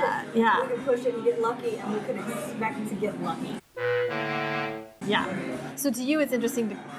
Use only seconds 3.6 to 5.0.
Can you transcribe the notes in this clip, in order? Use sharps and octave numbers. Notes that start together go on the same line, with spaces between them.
A#2 B4
A2 D3 A#3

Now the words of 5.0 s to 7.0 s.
Yeah. So to you, it's interesting to